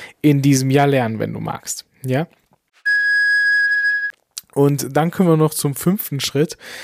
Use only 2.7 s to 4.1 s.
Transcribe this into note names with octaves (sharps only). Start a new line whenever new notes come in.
G#6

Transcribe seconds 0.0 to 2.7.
in diesem Jahr lernen, wenn du magst. Ja.